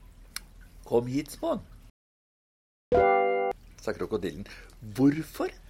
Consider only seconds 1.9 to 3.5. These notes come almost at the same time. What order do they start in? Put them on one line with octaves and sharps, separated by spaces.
B4 F5 G4 D5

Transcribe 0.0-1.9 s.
Kom hit, småen,